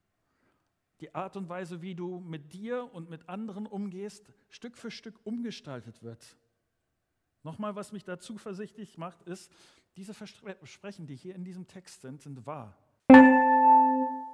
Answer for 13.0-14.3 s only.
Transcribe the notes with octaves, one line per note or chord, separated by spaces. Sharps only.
C4 A5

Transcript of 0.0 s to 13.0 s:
die Art und Weise, wie du mit dir und mit anderen umgehst, Stück für Stück umgestaltet wird. Nochmal, was mich da zuversichtlich macht, ist, diese Versprechen, die hier in diesem Text sind, sind wahr